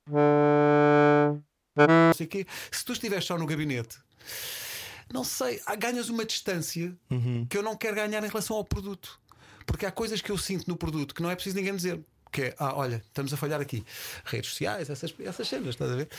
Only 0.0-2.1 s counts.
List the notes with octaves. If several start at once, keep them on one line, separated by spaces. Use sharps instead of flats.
D3
D3
E3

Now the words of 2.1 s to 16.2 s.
sei o quê. Se tu estiveres só no gabinete, não sei, ganhas uma distância que eu não quero ganhar em relação ao produto. Porque há coisas que eu sinto no produto que não é preciso ninguém dizer. Que é, ah, olha, estamos a falhar aqui. Redes sociais, essas, essas cenas, estás a ver?